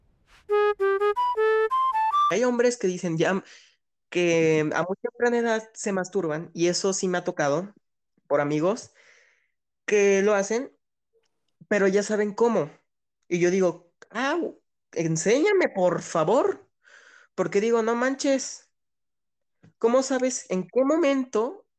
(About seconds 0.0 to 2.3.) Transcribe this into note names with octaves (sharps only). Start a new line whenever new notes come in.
G#4
G4
G#4
B5
A4
C6
A5
D6